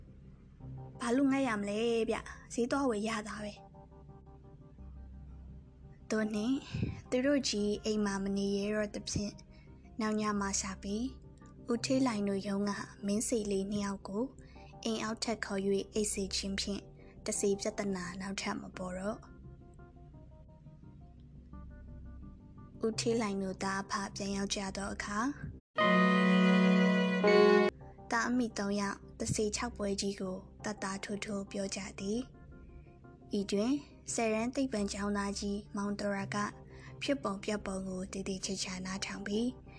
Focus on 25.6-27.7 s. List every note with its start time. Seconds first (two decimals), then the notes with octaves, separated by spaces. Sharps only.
25.78 F#3 A3 B4 D#5 C6
27.24 G#3 F#4 C#7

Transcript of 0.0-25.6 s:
ဘာလို့ငတ်ရမလဲဗျဈေးတော့ဝယ်ရတာပဲတို့နဲ့သူတို့ကြီးအိမ်မှာမနေရတော့တဖြင့်နောက်ညမှရှာပြီးဦးထေးလိုင်တို့ရုံးကမင်းစီလေးနှစ်ယောက်ကိုအိမ်အောက်ထက်ခေါ်၍အိတ်စီချင်းဖြင့်တစီပြဿနာနောက်ထပ်မပေါ်တော့ဦးထေးလိုင်တို့သားအဖပြန်ရောက်ကြတော့အခါ